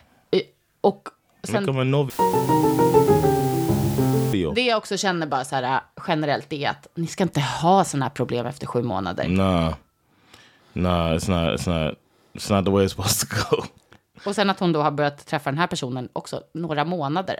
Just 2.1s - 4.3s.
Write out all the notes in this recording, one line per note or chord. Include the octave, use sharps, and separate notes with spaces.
F#3 A#4 A#5
C3 A4 A5
D#3 A#4 A#5
C3 A4 A5
F3 A#4 A#5
C#3 A4 A5
D#2 G#4 G#5
C#3 G4 G5
C3
E3
C#2
C#2
C3
A3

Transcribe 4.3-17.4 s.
det jag också känner bara så här generellt är att ni ska inte ha sådana här problem efter sju månader. Nah. Nah, it's not it's not it's not the way it's supposed to go. Och sen att hon då har börjat träffa den här personen också några månader.